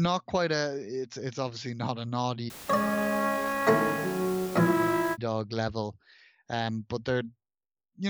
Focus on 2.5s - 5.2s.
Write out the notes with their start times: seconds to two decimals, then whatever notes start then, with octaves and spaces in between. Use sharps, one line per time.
2.70 G#3 C#4 C#5 D5
3.67 D#3 A3 A#3 E4
4.02 F#3
4.56 A#2 E3 E4 F4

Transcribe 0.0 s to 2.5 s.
not quite a it's it's obviously not a Naughty